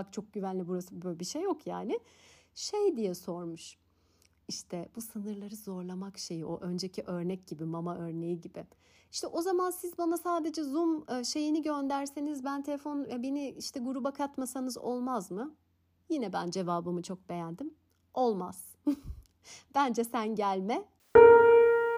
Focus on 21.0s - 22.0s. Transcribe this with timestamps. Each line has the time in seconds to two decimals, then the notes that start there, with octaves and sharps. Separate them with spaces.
21.15 A#4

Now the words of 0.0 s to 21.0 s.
bak çok güvenli burası böyle bir şey yok yani. Şey diye sormuş işte bu sınırları zorlamak şeyi o önceki örnek gibi mama örneği gibi. İşte o zaman siz bana sadece Zoom e, şeyini gönderseniz ben telefon e, beni işte gruba katmasanız olmaz mı? Yine ben cevabımı çok beğendim. Olmaz. Bence sen gelme.